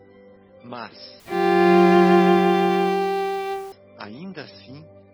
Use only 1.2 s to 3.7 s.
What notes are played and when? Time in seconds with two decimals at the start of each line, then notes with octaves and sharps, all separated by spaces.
1.31 F#3 F4 G4